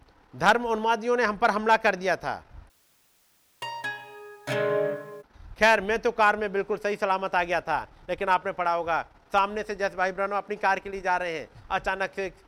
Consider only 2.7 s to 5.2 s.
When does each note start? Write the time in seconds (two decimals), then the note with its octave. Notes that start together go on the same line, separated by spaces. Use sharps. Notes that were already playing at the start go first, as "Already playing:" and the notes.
3.62 A#5
3.84 G#4
4.47 D3 D#3 F3 G#3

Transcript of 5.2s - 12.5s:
खैर, मैं तो कार में बिल्कुल सही सलामत आ गया था, लेकिन आपने पढ़ा होगा, सामने से जैसे भाई ब्रहणों अपनी कार के लिए जा रहे हैं, अचानक से